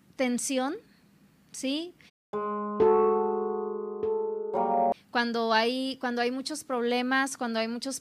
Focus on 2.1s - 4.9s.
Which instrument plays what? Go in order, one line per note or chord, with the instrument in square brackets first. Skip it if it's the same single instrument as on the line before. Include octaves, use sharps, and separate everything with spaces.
[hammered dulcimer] G#3
[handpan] F#4 A4
A4
[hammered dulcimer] F#3 G3 A#3